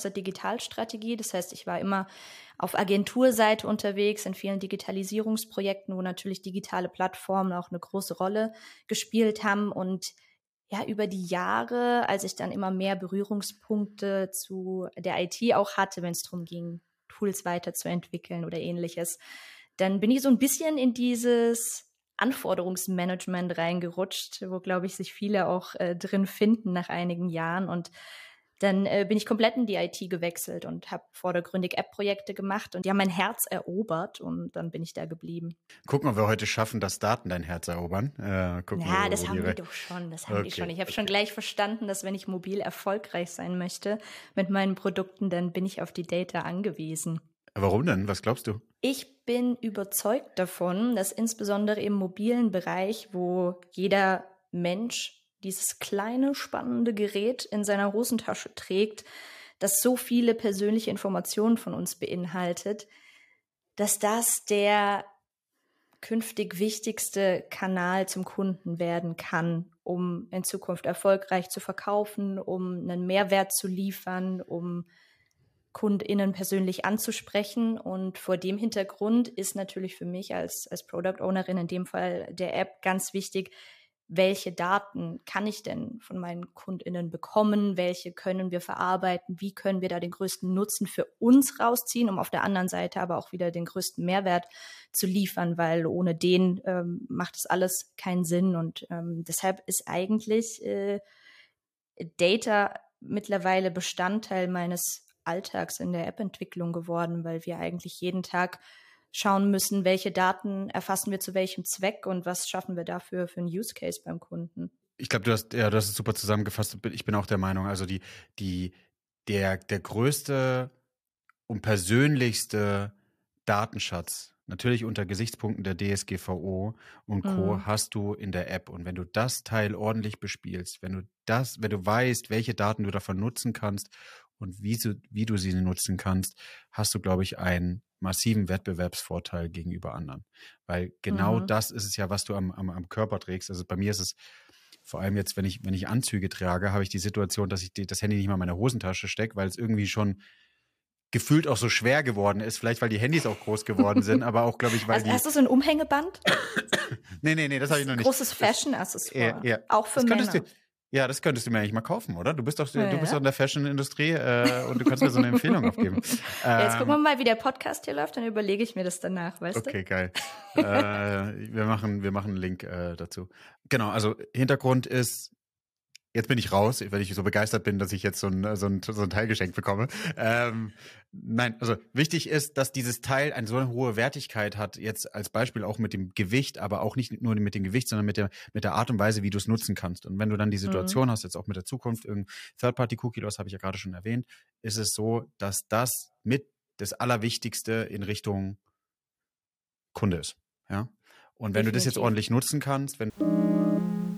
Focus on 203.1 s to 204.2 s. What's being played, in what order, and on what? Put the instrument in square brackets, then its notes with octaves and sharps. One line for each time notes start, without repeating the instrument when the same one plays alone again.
[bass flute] F3 [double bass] G#3 [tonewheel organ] D4 D#4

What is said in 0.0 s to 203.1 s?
der Digitalstrategie. Das heißt, ich war immer auf Agenturseite unterwegs in vielen Digitalisierungsprojekten, wo natürlich digitale Plattformen auch eine große Rolle gespielt haben. Und ja, über die Jahre, als ich dann immer mehr Berührungspunkte zu der IT auch hatte, wenn es darum ging, Tools weiterzuentwickeln oder ähnliches, dann bin ich so ein bisschen in dieses Anforderungsmanagement reingerutscht, wo, glaube ich, sich viele auch äh, drin finden nach einigen Jahren. Und dann äh, bin ich komplett in die IT gewechselt und habe vordergründig App-Projekte gemacht und die haben mein Herz erobert und dann bin ich da geblieben. Gucken, ob wir heute schaffen, dass Daten dein Herz erobern. Äh, gucken ja, wir, das haben wir doch schon. Das haben okay. die schon. Ich habe okay. schon gleich verstanden, dass wenn ich mobil erfolgreich sein möchte mit meinen Produkten, dann bin ich auf die Data angewiesen. Warum denn? Was glaubst du? Ich bin überzeugt davon, dass insbesondere im mobilen Bereich, wo jeder Mensch dieses kleine, spannende Gerät in seiner Hosentasche trägt, das so viele persönliche Informationen von uns beinhaltet, dass das der künftig wichtigste Kanal zum Kunden werden kann, um in Zukunft erfolgreich zu verkaufen, um einen Mehrwert zu liefern, um KundInnen persönlich anzusprechen. Und vor dem Hintergrund ist natürlich für mich als, als Product Ownerin in dem Fall der App ganz wichtig, welche Daten kann ich denn von meinen KundInnen bekommen? Welche können wir verarbeiten? Wie können wir da den größten Nutzen für uns rausziehen, um auf der anderen Seite aber auch wieder den größten Mehrwert zu liefern, weil ohne den ähm, macht es alles keinen Sinn. Und ähm, deshalb ist eigentlich äh, Data mittlerweile Bestandteil meines Alltags in der App-Entwicklung geworden, weil wir eigentlich jeden Tag schauen müssen, welche Daten erfassen wir zu welchem Zweck und was schaffen wir dafür für einen Use Case beim Kunden. Ich glaube, du hast ja, du hast es super zusammengefasst. Ich bin auch der Meinung, also die die der der größte und persönlichste Datenschatz, natürlich unter Gesichtspunkten der DSGVO und Co. Mhm. hast du in der App. Und wenn du das Teil ordentlich bespielst, wenn du das, wenn du weißt, welche Daten du davon nutzen kannst und wie, du, wie du sie nutzen kannst, hast du, glaube ich, einen massiven Wettbewerbsvorteil gegenüber anderen. Weil genau mhm. das ist es ja, was du am, am, am Körper trägst. Also bei mir ist es vor allem jetzt, wenn ich, wenn ich Anzüge trage, habe ich die Situation, dass ich die, das Handy nicht mal in meine Hosentasche stecke, weil es irgendwie schon gefühlt auch so schwer geworden ist. Vielleicht, weil die Handys auch groß geworden sind, aber auch, glaube ich, weil also, die... Hast du so ein Umhängeband? nee, nee, nee, das habe ich noch nicht. Großes Fashion-Accessoire. Ja, ja. Auch für Männer. Du, ja, das könntest du mir eigentlich mal kaufen, oder? Du bist doch, ja, du bist doch in der Fashion-Industrie äh, und du kannst mir so eine Empfehlung aufgeben. Ja, jetzt gucken wir mal, wie der Podcast hier läuft, dann überlege ich mir das danach, weißt okay, du? Okay, geil. äh, wir machen, wir machen einen Link äh, dazu. Genau, also Hintergrund ist, jetzt bin ich raus, weil ich so begeistert bin, dass ich jetzt so ein, so ein, so ein Teil geschenkt bekomme. Ähm, nein, also wichtig ist, dass dieses Teil eine so eine hohe Wertigkeit hat, jetzt als Beispiel auch mit dem Gewicht, aber auch nicht nur mit dem Gewicht, sondern mit der, mit der Art und Weise, wie du es nutzen kannst. Und wenn du dann die Situation mhm. hast, jetzt auch mit der Zukunft, irgendein Third-Party-Cookie, das habe ich ja gerade schon erwähnt, ist es so, dass das mit das Allerwichtigste in Richtung Kunde ist. Ja. Und wenn Definitiv. du das jetzt ordentlich nutzen kannst, wenn